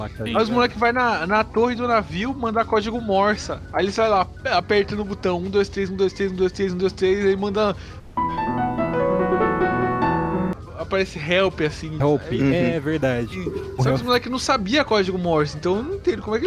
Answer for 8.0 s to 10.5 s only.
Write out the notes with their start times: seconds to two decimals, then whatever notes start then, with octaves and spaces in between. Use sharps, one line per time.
8.17 E2 B5
8.38 A5
8.47 B2
8.58 F#5
8.78 E2 E5
8.93 B4
9.00 C#5
9.10 F#3
9.19 F#4
9.32 F#4
9.40 E2 A4
9.61 F#4
9.71 B2
9.82 F#4
10.02 E2 A5
10.33 F#3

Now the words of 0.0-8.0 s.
lá tá Aí os moleque vai na, na torre do navio mandar código Morsa. Aí ele sai lá, apertando o botão 1, 2, 3, 1, 2, 3, 1, 2, 3, 1, 2, 3, aí manda.